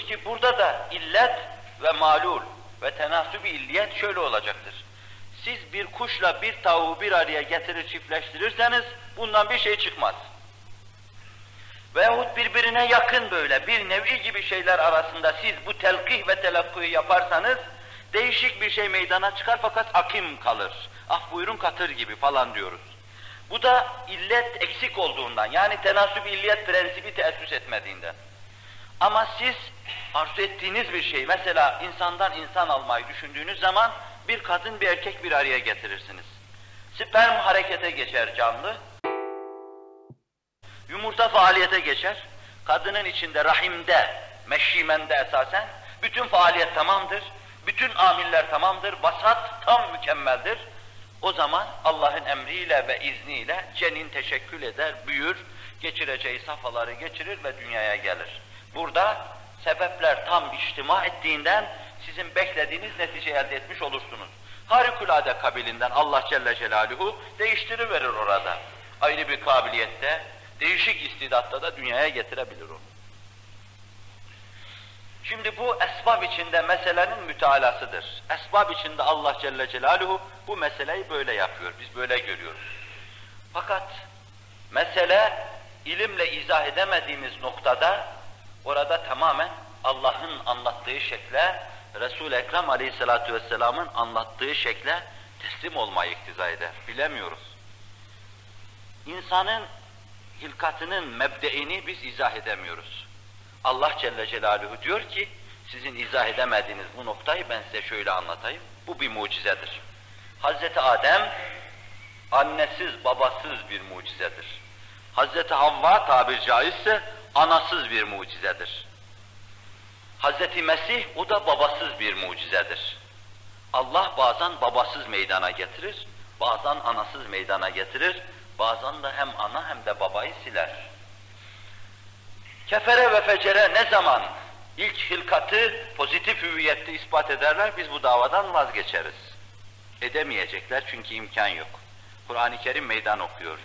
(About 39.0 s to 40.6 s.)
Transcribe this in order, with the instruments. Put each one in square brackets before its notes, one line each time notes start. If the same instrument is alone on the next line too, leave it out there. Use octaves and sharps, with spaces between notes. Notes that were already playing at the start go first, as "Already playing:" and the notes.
[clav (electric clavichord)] E4 F#4 G4 A4 B4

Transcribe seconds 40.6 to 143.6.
yumurta faaliyete geçer, kadının içinde rahimde, meşrimende esasen bütün faaliyet tamamdır, bütün amiller tamamdır, vasat tam mükemmeldir. O zaman Allah'ın emriyle ve izniyle cenin teşekkül eder, büyür, geçireceği safhaları geçirir ve dünyaya gelir. Burada sebepler tam içtima ettiğinden sizin beklediğiniz netice elde etmiş olursunuz. Harikulade kabilinden Allah Celle Celaluhu değiştiriverir orada. Ayrı bir kabiliyette, değişik istidatta da dünyaya getirebilir onu. Şimdi bu esbab içinde meselenin mütealasıdır. Esbab içinde Allah Celle Celaluhu bu meseleyi böyle yapıyor, biz böyle görüyoruz. Fakat mesele ilimle izah edemediğimiz noktada orada tamamen Allah'ın anlattığı şekle, Resul-i Ekrem Aleyhisselatü Vesselam'ın anlattığı şekle teslim olmayı iktiza eder. Bilemiyoruz. İnsanın hilkatının mebdeini biz izah edemiyoruz. Allah Celle Celaluhu diyor ki, sizin izah edemediğiniz bu noktayı ben size şöyle anlatayım. Bu bir mucizedir. Hazreti Adem, annesiz, babasız bir mucizedir. Hazreti Havva tabir caizse, anasız bir mucizedir. Hazreti Mesih, o da babasız bir mucizedir. Allah bazen babasız meydana getirir, bazen anasız meydana getirir, bazen de hem ana hem de babayı siler. Kefere ve fecere ne zaman ilk hilkatı pozitif hüviyette ispat ederler, biz bu davadan vazgeçeriz. Edemeyecekler çünkü imkan yok. Kur'an-ı Kerim meydan okuyor.